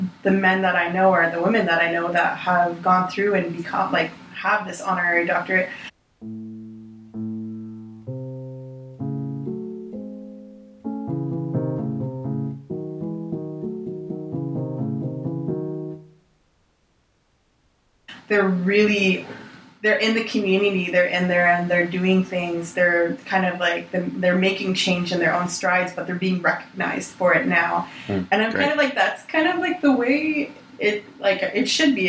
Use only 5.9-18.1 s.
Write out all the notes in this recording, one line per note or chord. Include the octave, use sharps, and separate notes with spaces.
A2
A2
C3
A2 C#3
F#3 A3
G#3 C4
A3 C#4
C#3 E3
C#3 E3
C3 D#3
A2 C#3
C3
A2 C#3
D#3 F#3
E3 G#3
D#3 F#3
F#3 A3
D#3 F#3
D#3 F#3
C#3 E3
C3 D#3
A2 C#3
C3 D#3
C#3 E3
D#3 F#3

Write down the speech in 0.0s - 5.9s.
the men that I know or the women that I know that have gone through and become like have this honorary doctorate,